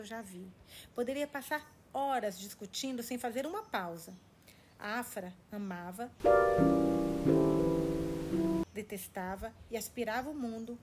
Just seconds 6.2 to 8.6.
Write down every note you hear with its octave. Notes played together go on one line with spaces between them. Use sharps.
F#4 G4 A#4 B4 D5 F5
E3 G3 C#4 F4
D#3 C#4 E4 G4 A4 C5
F3 B4
F#3 E4 F4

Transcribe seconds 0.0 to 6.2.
eu já vi. Poderia passar horas discutindo sem fazer uma pausa. Afra amava,